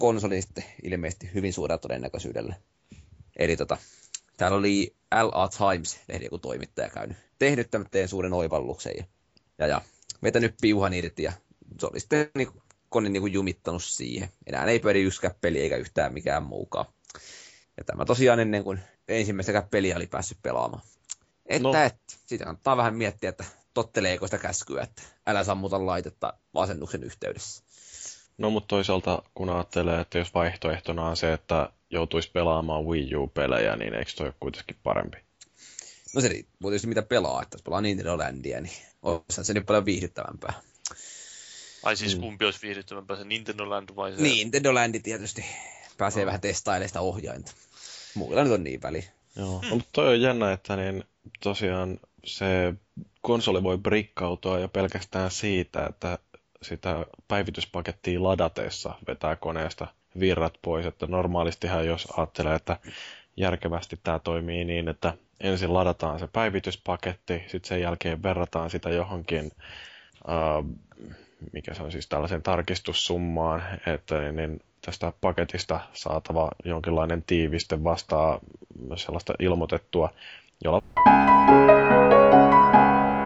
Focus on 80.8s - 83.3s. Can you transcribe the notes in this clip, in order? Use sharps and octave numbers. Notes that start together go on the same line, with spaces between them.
B5
C#2 G#5
B5
C#3 G#3 G#5
D#5
C#2 B4
C#5
C#3 G#3 F#5
B5
C#2 G#5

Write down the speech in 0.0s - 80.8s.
konsolin sitten ilmeisesti hyvin suurella todennäköisyydellä. Eli tota, täällä oli LA Times, lehdi joku toimittaja käynyt, tehnyt tämmöisen suuren oivalluksen ja, ja, ja vetänyt piuhan irti ja se oli sitten niin, kone niin kuin jumittanut siihen. Enää ei pyöri yksikään peli eikä yhtään mikään muukaan. Ja tämä tosiaan ennen kuin ensimmäistäkään peliä oli päässyt pelaamaan. Että, No. että sitä kannattaa vähän miettiä, että totteleeko sitä käskyä, että älä sammuta laitetta asennuksen yhteydessä. No mutta toisaalta kun ajattelee, että jos vaihtoehtona on se, että joutuisi pelaamaan Wii U-pelejä, niin eikö toi ole kuitenkin parempi? No se riippuu tietysti mitä pelaa, että jos pelaa Nintendo Landia, niin olisi se nyt paljon viihdyttävämpää. Ai siis kumpi olisi viihdyttävämpää, se Nintendo Land vai se... Nintendo Landi tietysti pääsee vähän testailemaan sitä ohjainta. Muilla nyt on niin väliä. Joo, no, mutta toi on jännä, että niin tosiaan se konsoli voi brikkautua jo pelkästään siitä, että sitä päivityspakettia ladatessa vetää koneesta virrat pois. Että normaalistihan jos ajattelee, että järkevästi tämä toimii niin, että ensin ladataan se päivityspaketti, sitten sen jälkeen verrataan sitä johonkin, uh, mikä se on siis tällaisen tarkistussummaan, että niin, niin tästä paketista saatava jonkinlainen tiiviste vastaa sellaista ilmoitettua, jolla